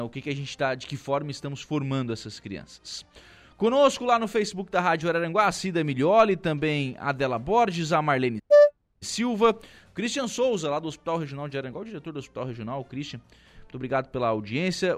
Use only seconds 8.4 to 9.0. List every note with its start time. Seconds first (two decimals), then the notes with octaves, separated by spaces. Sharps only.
8.51 D5